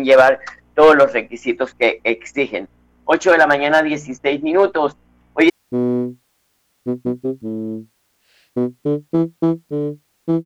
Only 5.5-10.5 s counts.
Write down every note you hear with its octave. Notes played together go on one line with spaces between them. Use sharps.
B2
B2
B2
C3
A2
B2
D3
E3
E3
D3
E3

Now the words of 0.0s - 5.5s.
llevar todos los requisitos que exigen. 8 de la mañana, 16 minutos. Hoy